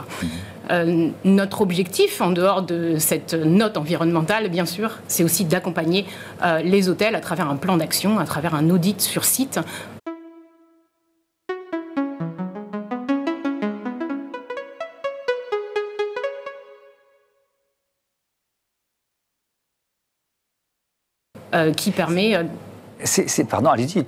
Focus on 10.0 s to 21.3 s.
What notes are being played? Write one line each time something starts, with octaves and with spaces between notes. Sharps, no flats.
E4
F#4
E4
C#4
E3
F#3
G#3
G#3
B3
C#4
E4
C#4
G#3
B3
E4
C#4
B4
B4
C#5
E5
C#5
B4
G#4
G#4
G#4
B4
C#5
C#5